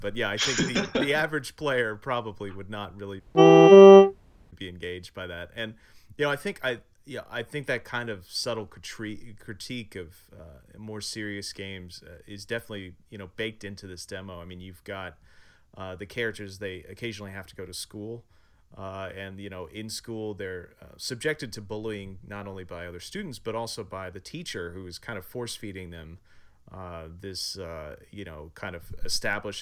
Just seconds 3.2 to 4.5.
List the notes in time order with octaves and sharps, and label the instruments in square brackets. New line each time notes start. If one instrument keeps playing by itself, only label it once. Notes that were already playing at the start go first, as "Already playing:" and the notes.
[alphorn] E3 [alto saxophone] G4
[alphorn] G3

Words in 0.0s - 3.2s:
but yeah, I think the, the average player probably would not really